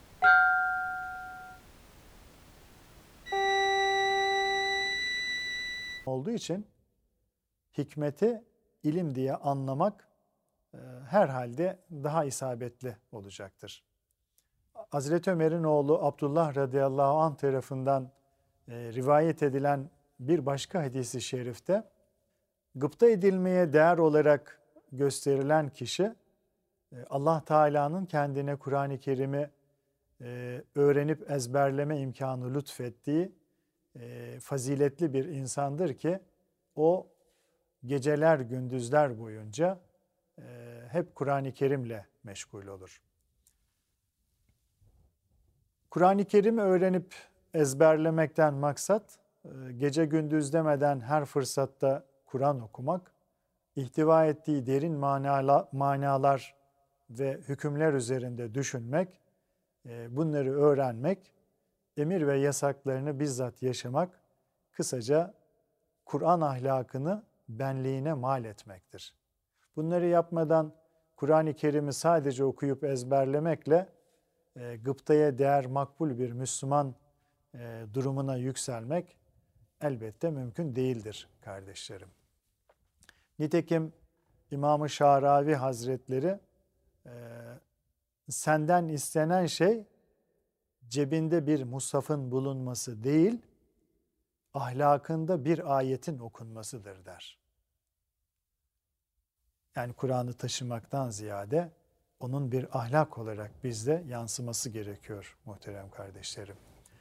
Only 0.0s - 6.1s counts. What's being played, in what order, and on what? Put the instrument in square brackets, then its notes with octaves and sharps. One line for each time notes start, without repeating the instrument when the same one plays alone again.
[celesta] F#5 F6 G6
[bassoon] G4 [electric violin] B6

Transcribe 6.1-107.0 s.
olduğu için hikmeti ilim diye anlamak herhalde daha isabetli olacaktır. Hazreti Ömer'in oğlu Abdullah radıyallahu anh tarafından e, rivayet edilen bir başka hadisi şerifte gıpta edilmeye değer olarak gösterilen kişi e, Allah Teala'nın kendine Kur'an-ı Kerim'i e, öğrenip ezberleme imkanı lütfettiği e, faziletli bir insandır ki o geceler gündüzler boyunca hep Kur'an-ı Kerim'le meşgul olur. Kur'an-ı Kerim'i öğrenip ezberlemekten maksat gece gündüz demeden her fırsatta Kur'an okumak, ihtiva ettiği derin manalar ve hükümler üzerinde düşünmek, e, bunları öğrenmek, emir ve yasaklarını bizzat yaşamak, kısaca Kur'an ahlakını benliğine mal etmektir. Bunları yapmadan Kur'an-ı Kerim'i sadece okuyup ezberlemekle e, gıptaya değer makbul bir Müslüman e, durumuna yükselmek elbette mümkün değildir kardeşlerim. Nitekim İmam-ı Şaravi Hazretleri e, senden istenen şey cebinde bir musafın bulunması değil, ahlakında bir ayetin okunmasıdır der. Yani Kur'an'ı taşımaktan ziyade onun bir ahlak olarak bizde yansıması gerekiyor muhterem kardeşlerim.